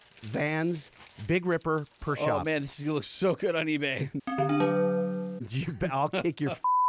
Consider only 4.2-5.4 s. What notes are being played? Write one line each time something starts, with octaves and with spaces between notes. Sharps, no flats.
C4
D3
D4
F#3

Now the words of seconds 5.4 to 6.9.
You I'll kick your.